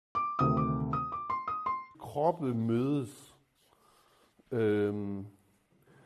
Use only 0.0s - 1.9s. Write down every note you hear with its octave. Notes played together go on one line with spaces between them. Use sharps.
D6
D2 C3 D#3 A3 D#6
D6
D#6
D6
C6
D#6
C6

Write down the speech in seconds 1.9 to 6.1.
Kroppe mødes. Øhm,